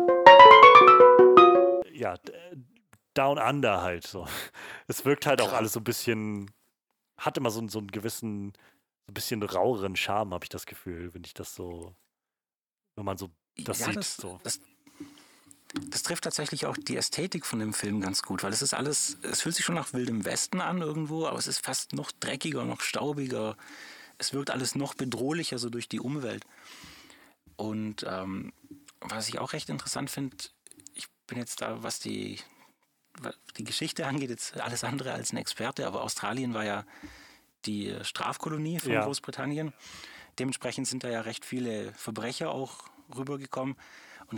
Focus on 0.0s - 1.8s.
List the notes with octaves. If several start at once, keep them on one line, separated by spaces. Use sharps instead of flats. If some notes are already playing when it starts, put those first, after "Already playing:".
Already playing: F4
C5
C#5 A#5
B5
A4
C6
B4 C#6
D6
F#4
E6
B4
F#4
F4 D#6
C#5